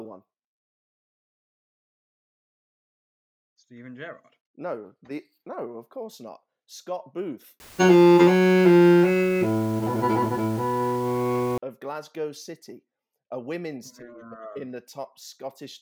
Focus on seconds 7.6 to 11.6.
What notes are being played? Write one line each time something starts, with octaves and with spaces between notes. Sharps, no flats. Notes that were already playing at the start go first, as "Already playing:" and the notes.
F#3
F3
F3
F#3
F3
F#3
A2
A2
B2
A2
B2
A2
B2
A2
B2
A2
B2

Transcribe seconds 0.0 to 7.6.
one. Steven Gerrard? No, the no, of course not. Scott Booth